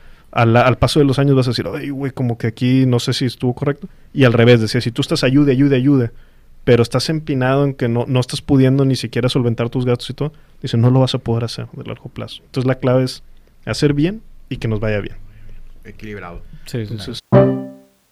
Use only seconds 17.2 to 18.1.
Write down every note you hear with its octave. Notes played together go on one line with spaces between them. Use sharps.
C3 G3 C4 G4 D5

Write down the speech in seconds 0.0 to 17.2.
al, al paso de los años vas a decir, ay, güey, como que aquí no sé si estuvo correcto. Y al revés, decía, si tú estás ayude, ayude, ayude, pero estás empinado en que no, no estás pudiendo ni siquiera solventar tus gastos y todo, dice, no lo vas a poder hacer de largo plazo. Entonces la clave es hacer bien y que nos vaya bien. Equilibrado. Sí, Entonces.